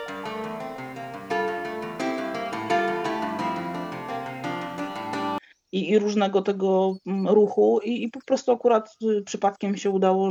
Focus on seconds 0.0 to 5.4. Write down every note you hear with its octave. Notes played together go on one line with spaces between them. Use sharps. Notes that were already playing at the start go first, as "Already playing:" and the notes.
Already playing: A#4 D5
G2
A3
E2
C4
C3
A#3
G2
G3 F4 A4
G2
A3
E2
C4 E4 G4
G2
A#3
A2
G3 F4 A4
E2
A3 E4 G4
G2
F3 C4 E4
F2
A3 D4
C3
A#3 C4
C3
F3 D4
F2
G3 D4
A2
G3 D4